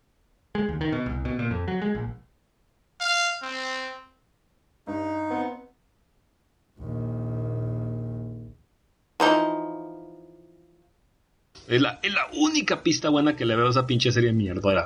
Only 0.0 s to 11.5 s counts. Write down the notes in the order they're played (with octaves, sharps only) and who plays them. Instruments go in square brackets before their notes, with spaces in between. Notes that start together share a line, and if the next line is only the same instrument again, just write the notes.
[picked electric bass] G#3
D#2
D#3
B2
C2
B2
A#2
F2
F#3
G#3
A#1
[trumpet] F5
C4
[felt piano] G2 [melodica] D#4
[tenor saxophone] B3 [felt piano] C4
[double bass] A#1 D#2
[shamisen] E3 F3 D#4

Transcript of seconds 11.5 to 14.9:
Es la, es la única pista buena que le veo a esa pinche serie mierdera,